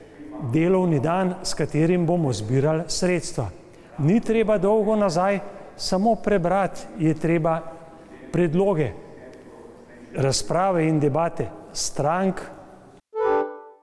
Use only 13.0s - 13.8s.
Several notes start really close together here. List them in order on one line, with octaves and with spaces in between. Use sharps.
A4 B4 G4 D4